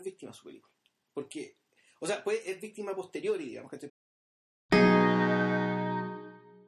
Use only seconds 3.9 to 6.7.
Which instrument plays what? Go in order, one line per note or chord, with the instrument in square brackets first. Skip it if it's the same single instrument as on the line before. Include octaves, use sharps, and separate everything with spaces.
[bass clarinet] B2 [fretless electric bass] F#3 B3 [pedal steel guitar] D#4 [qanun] G#4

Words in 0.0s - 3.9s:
víctima de su película. Porque, o sea, puede, es víctima posteriori, digamos, ¿cachai?